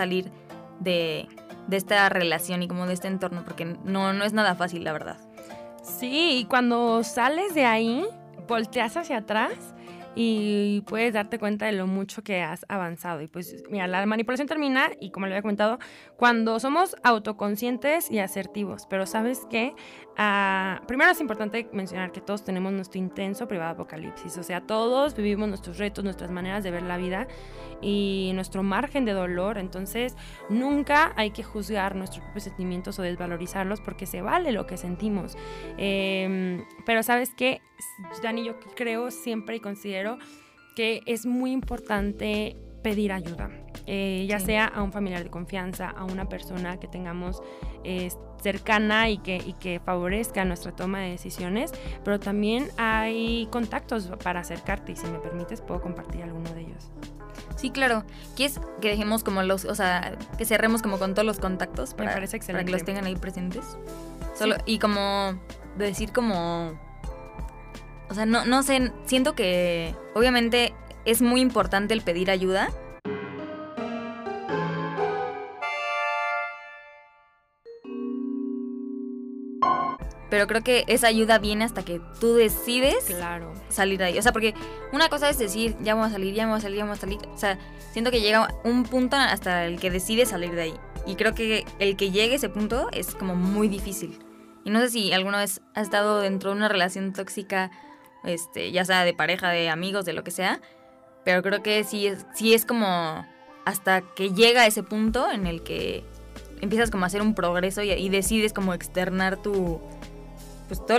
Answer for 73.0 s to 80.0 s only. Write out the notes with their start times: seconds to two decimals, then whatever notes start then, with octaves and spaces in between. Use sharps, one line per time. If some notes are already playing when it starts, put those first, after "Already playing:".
73.05 G2 C#3
73.39 D#4
73.77 A#3 E5
74.26 G4
74.49 E3 C#4 A4 C5
74.97 G4 G#4 B4 F#5 G5
75.62 D5 F5 A5
77.66 A#4
77.84 B3 C#4 G4
79.62 F#5 C6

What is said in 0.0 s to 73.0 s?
salir de, de esta relación y como de este entorno, porque no, no es nada fácil, la verdad. Sí, y cuando sales de ahí, volteas hacia atrás y puedes darte cuenta de lo mucho que has avanzado. Y pues, mira, la manipulación termina, y como le había comentado, cuando somos autoconscientes y asertivos. Pero sabes qué? Ah, primero es importante mencionar que todos tenemos nuestro intenso privado apocalipsis. O sea, todos vivimos nuestros retos, nuestras maneras de ver la vida y nuestro margen de dolor. Entonces, nunca hay que juzgar nuestros propios sentimientos o desvalorizarlos porque se vale lo que sentimos. Em, pero sabes qué? Dani, yo creo siempre y considero que es muy importante pedir ayuda, eh, ya sea a un familiar de confianza, a una persona que tengamos eh, cercana y que, y que favorezca nuestra toma de decisiones, pero también hay contactos para acercarte y si me permites puedo compartir alguno de ellos. Sí, claro. ¿Quieres que dejemos como los, o sea, que cerremos como con todos los contactos para, me parece excelente. para que los tengan ahí presentes? Solo, Y como decir como o sea, no, no sé, siento que obviamente es muy importante el pedir ayuda,